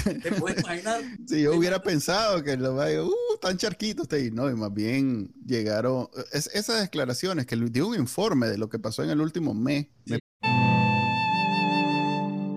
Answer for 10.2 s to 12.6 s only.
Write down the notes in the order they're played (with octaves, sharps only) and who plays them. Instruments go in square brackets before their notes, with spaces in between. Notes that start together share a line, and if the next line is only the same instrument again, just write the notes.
[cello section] G#2 B2 F3 [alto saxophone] A5
[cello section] D3 F3 G3